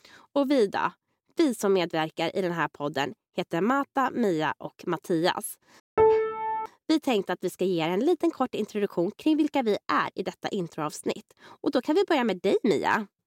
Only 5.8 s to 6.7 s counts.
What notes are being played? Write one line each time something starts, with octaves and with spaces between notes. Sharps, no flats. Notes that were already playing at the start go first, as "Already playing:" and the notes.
A4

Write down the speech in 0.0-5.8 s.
Och vi då? Vi som medverkar i den här podden heter Mata, Mia och Mattias.